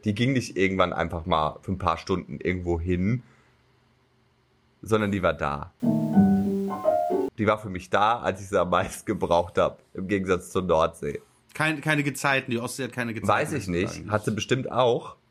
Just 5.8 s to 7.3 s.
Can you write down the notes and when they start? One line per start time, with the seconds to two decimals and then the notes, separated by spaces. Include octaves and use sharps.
5.82 A#2 D#3 A3
6.13 E1 G2 F#5
6.45 G3
6.68 F#5 C6
6.84 D#5 F5
7.10 C#4 F#4 G4 A4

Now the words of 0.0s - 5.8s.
Die ging nicht irgendwann einfach mal für ein paar Stunden irgendwo hin, sondern die war da.